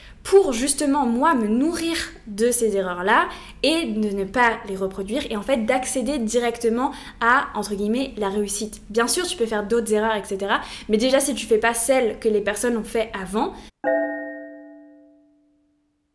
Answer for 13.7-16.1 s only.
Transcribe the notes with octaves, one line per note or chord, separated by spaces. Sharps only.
D4 C5 E5